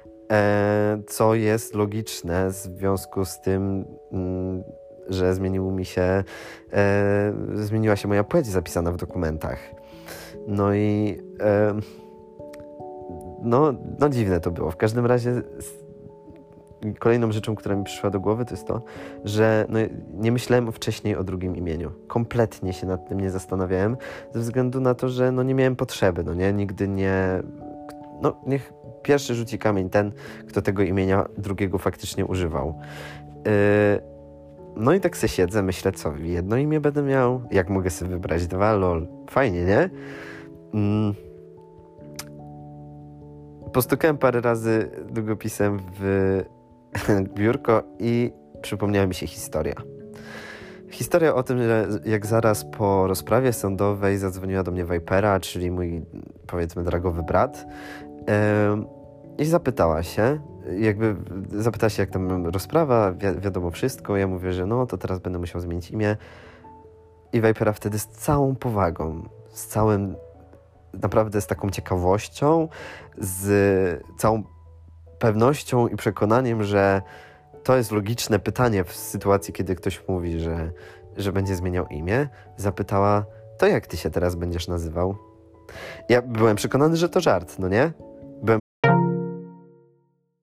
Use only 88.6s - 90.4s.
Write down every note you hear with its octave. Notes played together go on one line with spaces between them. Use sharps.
C#3 F3 A#4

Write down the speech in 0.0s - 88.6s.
e, co jest logiczne w związku z tym, mm, że zmienił mi się, e, zmieniła się moja płeć zapisana w dokumentach. No i e, no, no dziwne to było. W każdym razie kolejną rzeczą, która mi przyszła do głowy, to jest to, że no, nie myślałem wcześniej o drugim imieniu. Kompletnie się nad tym nie zastanawiałem, ze względu na to, że no, nie miałem potrzeby, no nie, nigdy nie... No, niech pierwszy rzuci kamień ten, kto tego imienia drugiego faktycznie używał. Yy, no i tak se siedzę, myślę, co, jedno imię będę miał, jak mogę sobie wybrać dwa, lol. Fajnie, nie? Mm. Postukałem parę razy długopisem w biurko i przypomniała mi się historia. Historia o tym, że jak zaraz po rozprawie sądowej zadzwoniła do mnie Vipera, czyli mój powiedzmy dragowy brat, yy, i zapytała się, jakby zapytała się, jak tam rozprawa, wi wiadomo wszystko. Ja mówię, że no to teraz będę musiał zmienić imię. I Vipera wtedy z całą powagą, z całym, naprawdę z taką ciekawością, z całą pewnością i przekonaniem, że to jest logiczne pytanie w sytuacji, kiedy ktoś mówi, że, że będzie zmieniał imię, zapytała, to jak ty się teraz będziesz nazywał? Ja byłem przekonany, że to żart, no nie? Byłem